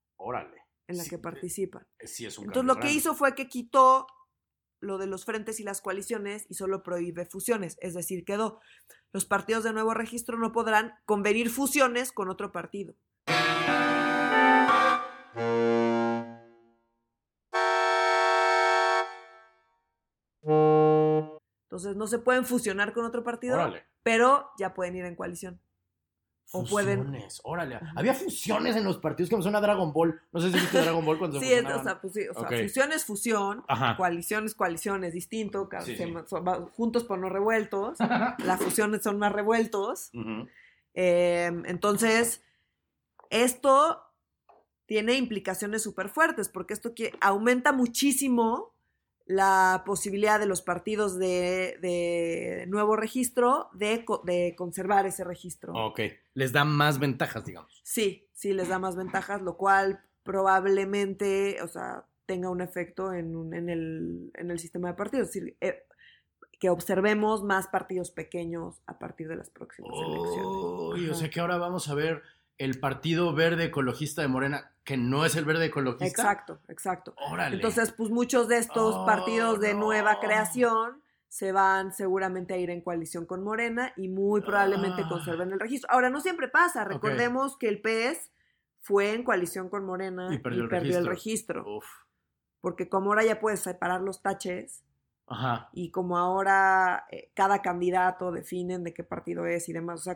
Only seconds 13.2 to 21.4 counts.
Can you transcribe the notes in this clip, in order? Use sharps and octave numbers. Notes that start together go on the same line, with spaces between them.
A#2 D#3 E3
B3 D4 F#5 G5
C4 G4 A4 D5
G#2 C5 C#6 D6 F6
A#2
F#4 A#4 E5 G5 A5 C#6
D#3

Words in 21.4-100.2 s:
Entonces no se pueden fusionar con otro partido, Órale. pero ya pueden ir en coalición. O pueden- órale. Había fusiones en los partidos que me suena a Dragon Ball. No sé si viste Dragon Ball cuando se Sí, o sea, pues sí, o sea, Ok. fusión es fusión, Ajá. coalición es coalición, es distinto, Sí, sí. juntos por no revueltos, las fusiones son más revueltos. Eh, entonces, esto tiene implicaciones súper fuertes, porque esto que aumenta muchísimo la posibilidad de los partidos de, de nuevo registro de, de conservar ese registro. Ok. Les da más ventajas, digamos. Sí, sí les da más ventajas, lo cual probablemente, o sea, tenga un efecto en, un- en, el, en el sistema de partidos. Es decir, eh, que observemos más partidos pequeños a partir de las próximas elecciones. Uy, o sea que ahora vamos a ver el Partido Verde Ecologista de Morena, que no es el Verde Ecologista. Exacto, exacto. Órale. Entonces, pues muchos de estos Oh, partidos de no. nueva creación se van seguramente a ir en coalición con Morena y muy probablemente Ah. conserven el registro. Ahora, no siempre pasa. Recordemos que el PES fue en coalición con Morena Y y perdió perdió, el el registro. Uf. Porque como ahora ya puedes separar los taches Ajá. y como ahora eh, cada candidato definen de qué partido es y demás, o sea,